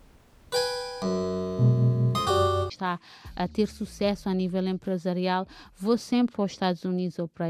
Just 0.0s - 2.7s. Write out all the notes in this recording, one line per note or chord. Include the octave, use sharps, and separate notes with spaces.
B4 G5 G#5
F#2
B2 G#3
F2 C6 D#6
F#2 F#4 G4 D5